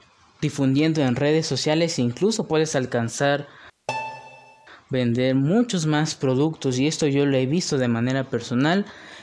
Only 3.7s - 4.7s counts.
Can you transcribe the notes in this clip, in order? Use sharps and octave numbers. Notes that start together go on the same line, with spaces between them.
A5